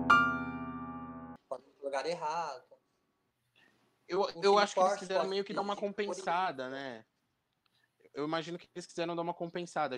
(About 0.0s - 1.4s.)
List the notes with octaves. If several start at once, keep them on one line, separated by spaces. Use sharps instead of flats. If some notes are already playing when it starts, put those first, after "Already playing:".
Already playing: E2 C3 E3
D6 F6